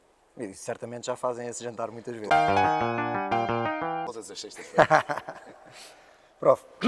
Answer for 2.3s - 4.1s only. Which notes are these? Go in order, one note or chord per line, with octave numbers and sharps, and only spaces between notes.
D#3 F5 G5
G2
F#5 G#5
D#3
A#2
D4
G3
A#2 F5 G5
A#2
D#4
E3